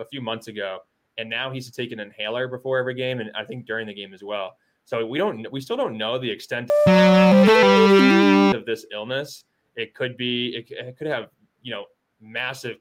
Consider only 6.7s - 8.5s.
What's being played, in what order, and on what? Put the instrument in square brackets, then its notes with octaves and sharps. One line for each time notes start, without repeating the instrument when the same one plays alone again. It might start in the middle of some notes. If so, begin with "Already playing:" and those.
Already playing: [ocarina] D5
[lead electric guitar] F#3
[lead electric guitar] G3 [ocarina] C5
[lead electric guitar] A3 [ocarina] A4
[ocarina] B4
[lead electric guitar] G3
[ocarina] A4
G4
C4
E4
D4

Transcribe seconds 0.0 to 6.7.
few months ago, and now he's taking an inhaler before every game, and I think during the game as well. So we don't we still don't know the extent